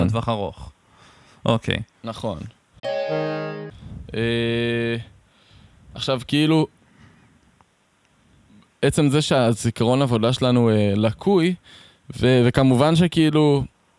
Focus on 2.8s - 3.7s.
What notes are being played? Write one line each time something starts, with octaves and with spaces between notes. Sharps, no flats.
G#4 C#5 D#5 G5
D#3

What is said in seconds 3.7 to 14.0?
אה, עכשיו, כאילו, עצם זה שהזיכרון עבודה שלנו אה, לקוי, ו- וכמובן שכאילו,